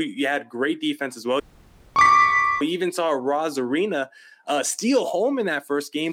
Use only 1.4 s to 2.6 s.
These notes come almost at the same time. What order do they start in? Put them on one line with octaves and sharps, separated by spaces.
C#6 D6 B6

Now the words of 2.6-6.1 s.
You even saw Arozarena uh, steal home in that first game.